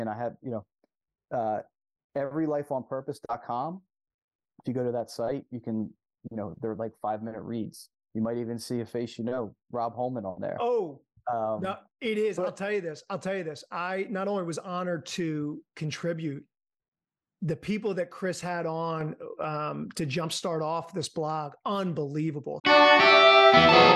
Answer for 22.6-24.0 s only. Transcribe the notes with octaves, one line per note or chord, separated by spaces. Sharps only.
D4 F#4 D5
G4 E5
E3 B3
B2 F3 F#3 G#4 A5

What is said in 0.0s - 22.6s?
And I have, you know, uh, everylifeonpurpose.com. If you go to that site, you can, you know, they're like five minute reads. You might even see a face you know, Rob Holman on there. Oh, um, no, it is. But, I'll tell you this. I'll tell you this. I not only was honored to contribute the people that Chris had on um, to jumpstart off this blog, unbelievable.